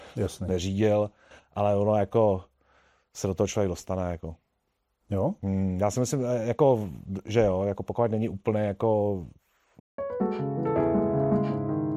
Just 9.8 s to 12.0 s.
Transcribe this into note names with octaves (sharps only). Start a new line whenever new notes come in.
C#5
B4
G#3 F#4 A4
C#3
E3
A4
E2 E4 G#4
G#3
C#3
G#3
G#2
D#3